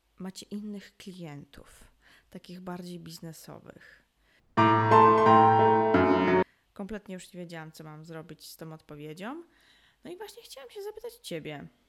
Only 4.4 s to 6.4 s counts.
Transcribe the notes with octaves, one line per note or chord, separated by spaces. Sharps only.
A2 A#5 D6
A3 A5 C6
C6
A2 G5 A#5
A3
F#2
F#3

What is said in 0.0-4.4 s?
macie innych klientów, takich bardziej biznesowych.